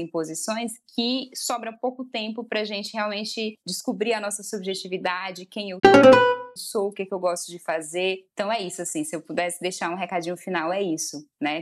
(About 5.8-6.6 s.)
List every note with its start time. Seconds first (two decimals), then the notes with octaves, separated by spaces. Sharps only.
5.85 G4
5.94 C#4
6.03 C4
6.13 B4